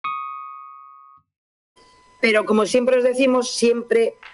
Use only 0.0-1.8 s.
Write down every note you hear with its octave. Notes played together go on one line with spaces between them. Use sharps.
C#6 D#6